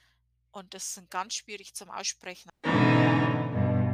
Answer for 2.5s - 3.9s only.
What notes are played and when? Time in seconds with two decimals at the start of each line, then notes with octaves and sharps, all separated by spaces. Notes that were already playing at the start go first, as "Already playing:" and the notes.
2.63 G#2 B2 D3 E3 C#4 D#4
3.51 G2 B2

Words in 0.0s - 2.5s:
Und das sind ganz schwierig zum Aussprechen.